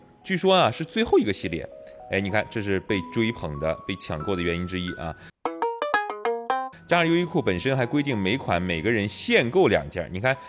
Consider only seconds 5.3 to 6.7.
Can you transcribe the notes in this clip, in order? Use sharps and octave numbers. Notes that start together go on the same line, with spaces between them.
E3
A#4
D5
G#4
G#3
A#3
C4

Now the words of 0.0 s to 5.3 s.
据说啊是最后一个系列。哎，你看，这是被追捧的、被抢购的原因之一啊！